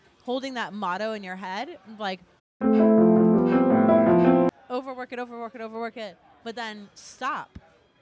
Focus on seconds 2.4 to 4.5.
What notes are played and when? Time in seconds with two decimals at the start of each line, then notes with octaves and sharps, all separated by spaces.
2.61 A3 C4
2.79 E4
2.98 F3
3.16 F3
3.33 G3 B3
3.52 C4
3.70 A2
3.88 E4
4.06 F3
4.25 C4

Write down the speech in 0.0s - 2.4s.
holding that motto in your head like